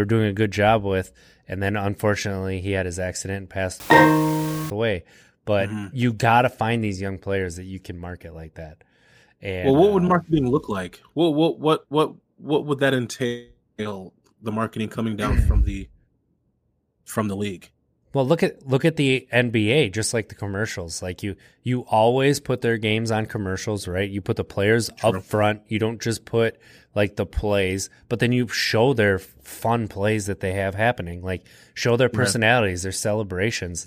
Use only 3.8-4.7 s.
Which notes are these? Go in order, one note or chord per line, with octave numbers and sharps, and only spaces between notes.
D#3 C5 A#5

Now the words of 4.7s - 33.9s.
away. But Mhm. you got to find these young players that you can market like that. And well, what would uh, marketing look like? What, what, what, what, what would that entail? The marketing coming down from the, from the league. Well, look at look at the NBA, just like the commercials. Like you, you always put their games on commercials, right? You put the players True. up front. You don't just put like the plays, but then you show their fun plays that they have happening. Like show their personalities, their celebrations,